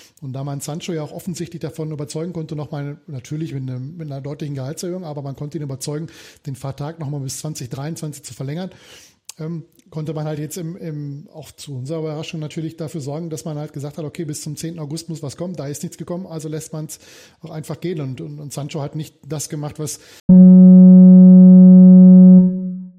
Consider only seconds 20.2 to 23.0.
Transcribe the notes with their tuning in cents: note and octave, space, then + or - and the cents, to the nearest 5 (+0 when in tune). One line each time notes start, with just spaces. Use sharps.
F#3 -10